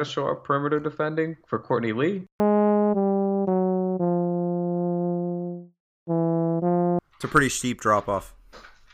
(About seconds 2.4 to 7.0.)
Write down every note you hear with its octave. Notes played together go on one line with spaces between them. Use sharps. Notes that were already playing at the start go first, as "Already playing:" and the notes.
Already playing: G#3
G3
F#3
F3
E3
F3